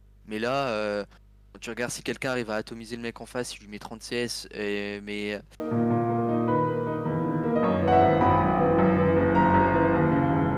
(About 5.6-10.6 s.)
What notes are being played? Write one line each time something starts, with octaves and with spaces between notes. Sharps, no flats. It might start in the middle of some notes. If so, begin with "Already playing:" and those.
Already playing: A#3 D#4 A#4
A#2
A#2
A#3
D#4
D#3 B4
A#3
D#4
E2
D#3
A#3
D#5
F#2 C#5
E3
F#5
E5
G#1
G#1 B5
F#2
E3
F#2
E3
F#1
F#1 A#5
F#2
E3
D#2
C#3
E1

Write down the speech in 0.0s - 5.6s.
Mais là, euh, quand tu regardes si quelqu'un arrive à atomiser le mec en face, il lui met 30 CS, et- mais,